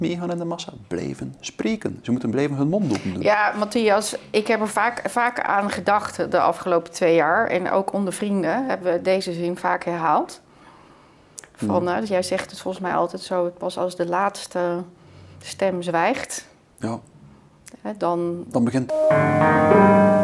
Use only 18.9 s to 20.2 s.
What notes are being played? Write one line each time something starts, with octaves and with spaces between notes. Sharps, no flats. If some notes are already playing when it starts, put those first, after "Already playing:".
Already playing: D#4
G4
D3
C5
D#3
D#5
G3 G#3
D4